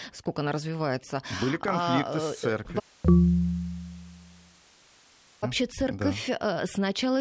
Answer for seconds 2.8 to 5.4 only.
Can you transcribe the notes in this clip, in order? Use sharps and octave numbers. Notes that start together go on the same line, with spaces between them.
D#2 F3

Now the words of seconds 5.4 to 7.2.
Вообще церковь да. Э, сначала